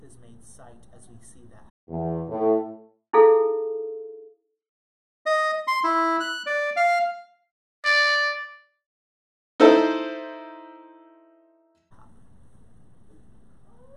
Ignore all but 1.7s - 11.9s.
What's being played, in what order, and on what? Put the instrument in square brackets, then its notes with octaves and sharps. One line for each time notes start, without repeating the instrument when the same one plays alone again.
[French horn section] E2
A2
[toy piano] D#4 E4 G#4 A4 F5
[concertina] D#5
C6
E4
F#6
D5
F5
[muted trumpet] D5
[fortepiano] D#4 E4 A4 C5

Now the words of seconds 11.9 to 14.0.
happen.